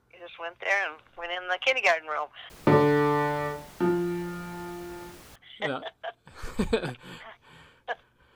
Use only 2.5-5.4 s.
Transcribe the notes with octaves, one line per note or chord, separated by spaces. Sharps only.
D3
F3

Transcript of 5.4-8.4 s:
yeah.